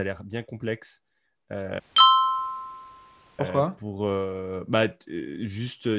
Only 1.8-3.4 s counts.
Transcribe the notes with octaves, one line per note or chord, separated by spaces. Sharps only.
C6 E6 G7